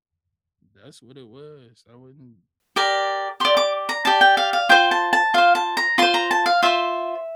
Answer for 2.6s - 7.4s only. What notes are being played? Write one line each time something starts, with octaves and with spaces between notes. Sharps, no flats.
G4 A#4 D5
G4 D5 C6
D6
A#5
G4 D5 A5
G5
F5
F5
F4 C5 G5
A5
A5
F4 C5 F5
A5
A#5
F4 C5 C6
A#5
A5
F5
F4 C5 E5